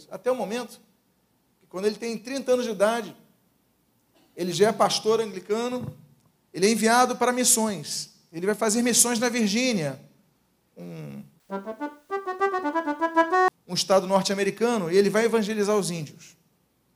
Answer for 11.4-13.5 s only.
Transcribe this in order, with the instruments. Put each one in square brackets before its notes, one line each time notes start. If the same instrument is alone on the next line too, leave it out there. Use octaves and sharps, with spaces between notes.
[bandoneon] G3
A3
D4
G4
F#4
G4
F#4
D4
E4
D4
E4
E4
F#4